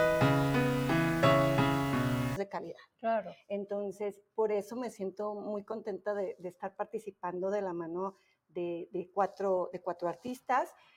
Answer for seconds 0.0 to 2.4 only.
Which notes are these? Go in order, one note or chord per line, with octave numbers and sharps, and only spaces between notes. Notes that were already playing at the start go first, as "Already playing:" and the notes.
Already playing: E3 B4 D#5
C#3
B3
E3
C#3 C#5 E5
C#3
B2